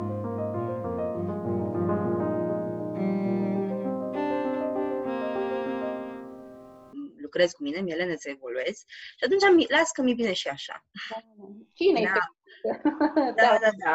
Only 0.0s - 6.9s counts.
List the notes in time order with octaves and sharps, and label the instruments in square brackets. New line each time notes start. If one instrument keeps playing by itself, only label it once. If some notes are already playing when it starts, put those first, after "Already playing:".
Already playing: [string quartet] G#2 [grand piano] A#3 F4 D#5
[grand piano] C5
A#3
D#5
[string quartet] A#2 [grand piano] F4
[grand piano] C5
[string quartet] F2 [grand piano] A#3
[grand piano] D#5
[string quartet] G2 [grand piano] F3
[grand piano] G#3
[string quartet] G2 [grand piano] A#2
[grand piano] D#4
[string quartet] G2 [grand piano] F3
[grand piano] G#3
A#2
D#4
F3
G#3
A#2
D#4
[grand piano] F3 [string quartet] G3
[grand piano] G#3
A#2
D#4
G4
C5
C4
D#5
[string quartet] D4 [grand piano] G4
[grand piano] C5
C4
D#5
[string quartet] D4 [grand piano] G4
[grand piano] C5
[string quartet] A#3 [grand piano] C4
[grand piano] D#5
G4
C5
C4
D#5